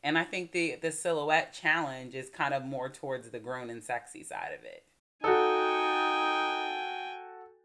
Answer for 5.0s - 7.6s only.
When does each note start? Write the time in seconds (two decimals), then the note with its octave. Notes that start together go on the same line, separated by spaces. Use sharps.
5.24 D#4 F#4 A4 G5 G#5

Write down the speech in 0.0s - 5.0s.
And I think the the silhouette challenge is kind of more towards the grown and sexy side of it.